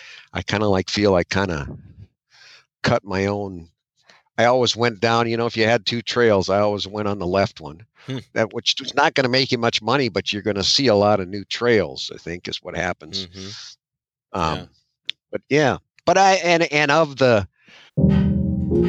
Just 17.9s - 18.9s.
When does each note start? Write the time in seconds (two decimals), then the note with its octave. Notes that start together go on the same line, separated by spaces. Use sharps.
17.97 F1 D#2 D#3 G3 A#3
18.71 F3 A#3 F4 G#4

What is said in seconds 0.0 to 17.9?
I kind of like feel I kind of cut my own. I always went down. You know, if you had two trails, I always went on the left one. Hmm. That which is not going to make you much money, but you're going to see a lot of new trails. I think is what happens. Mhm. Um, Yeah. But yeah, but I and and of the